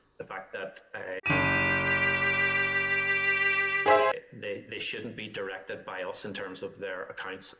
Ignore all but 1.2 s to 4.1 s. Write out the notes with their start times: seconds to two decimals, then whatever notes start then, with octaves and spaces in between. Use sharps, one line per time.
1.26 F#1 G4 D#7
3.86 G#4 C5 E5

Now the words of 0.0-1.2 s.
the fact that uh,